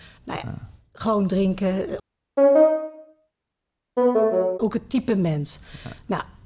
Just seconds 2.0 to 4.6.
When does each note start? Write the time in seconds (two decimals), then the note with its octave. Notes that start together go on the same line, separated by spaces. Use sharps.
2.37 C#4
2.55 D#4
3.97 B3
4.15 A3
4.32 F#3